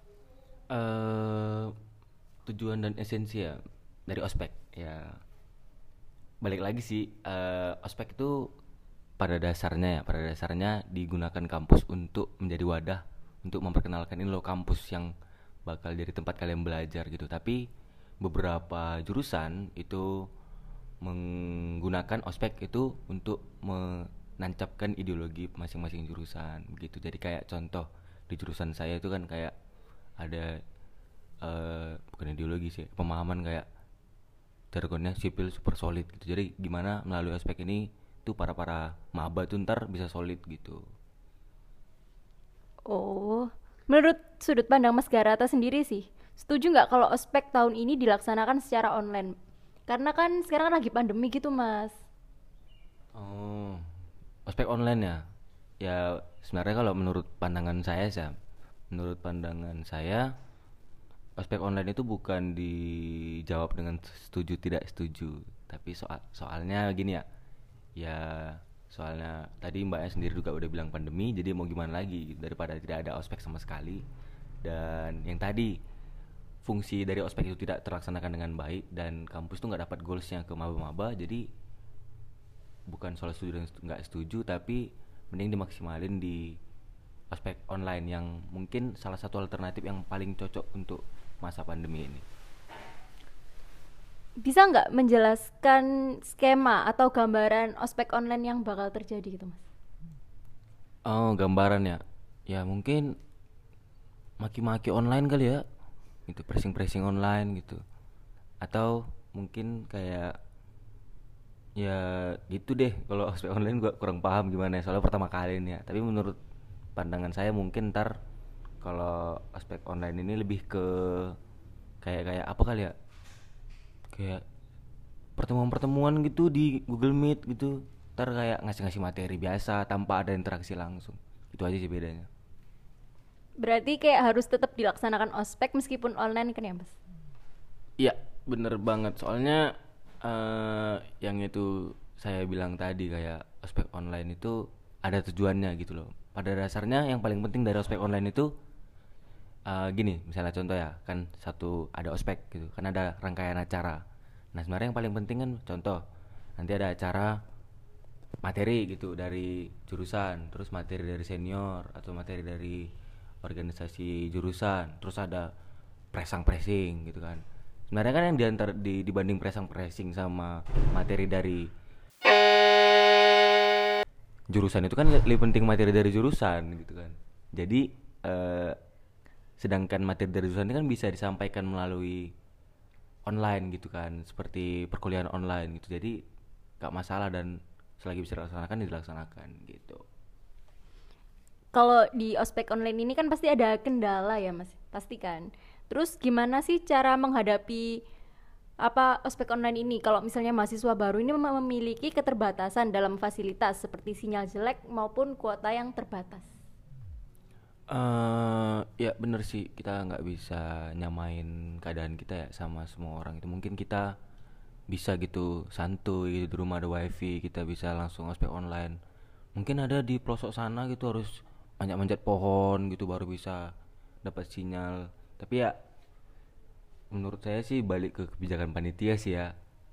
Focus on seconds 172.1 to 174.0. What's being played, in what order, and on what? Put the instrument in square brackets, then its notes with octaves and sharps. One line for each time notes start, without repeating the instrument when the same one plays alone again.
[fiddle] G#3 F#5